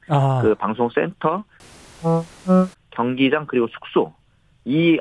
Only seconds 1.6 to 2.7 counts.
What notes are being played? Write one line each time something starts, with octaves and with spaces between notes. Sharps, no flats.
E3
F#3